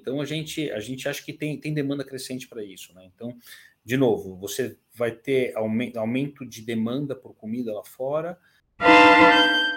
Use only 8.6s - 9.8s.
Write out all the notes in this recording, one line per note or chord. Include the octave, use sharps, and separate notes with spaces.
D4 D#4 B4 F5 A5 C6
G6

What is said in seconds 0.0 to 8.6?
Então, a gente, a gente acha que tem, tem demanda crescente para isso. Né? Então, de novo, você vai ter aumento, de demanda por comida lá fora.